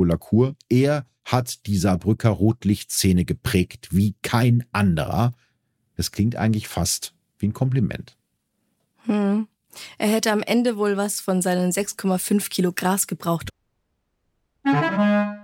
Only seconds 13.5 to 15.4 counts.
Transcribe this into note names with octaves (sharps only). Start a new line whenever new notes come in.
C#4
D3
E4
G3
G#3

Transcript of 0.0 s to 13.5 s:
Lacour, er hat die Saarbrücker Rotlichtszene geprägt wie kein anderer. Es klingt eigentlich fast wie ein Kompliment. Hm. Er hätte am Ende wohl was von seinen 6,5 Kilo Gras gebraucht,